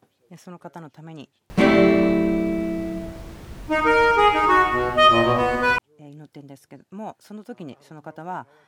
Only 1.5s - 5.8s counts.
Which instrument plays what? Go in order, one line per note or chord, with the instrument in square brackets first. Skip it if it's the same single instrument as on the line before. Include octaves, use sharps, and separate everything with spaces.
[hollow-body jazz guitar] F#3 A3 C4 E4 G4 D5
[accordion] D#4
A#4
G#4
D#4
F#4
B2
D#5
A#2
B2
B3
B4